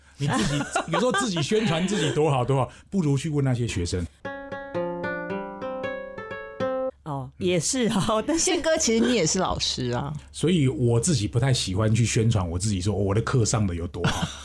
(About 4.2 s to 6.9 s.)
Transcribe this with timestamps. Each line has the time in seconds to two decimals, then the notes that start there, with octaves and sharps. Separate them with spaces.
4.25 C#4
4.52 C#4
4.74 F3
5.04 D4
5.30 G3
5.62 C4
5.83 C#5
6.18 A4
6.31 C#5
6.60 C4